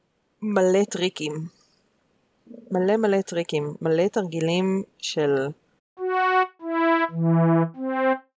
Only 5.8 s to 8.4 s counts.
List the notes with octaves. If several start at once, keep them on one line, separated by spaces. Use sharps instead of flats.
F#4
E4
E3
C4